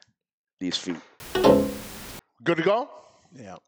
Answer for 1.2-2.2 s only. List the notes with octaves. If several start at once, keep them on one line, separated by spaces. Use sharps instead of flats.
F#4
E2 C#3 F3 G#3 F4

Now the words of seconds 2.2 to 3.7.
Good to go? Yeah.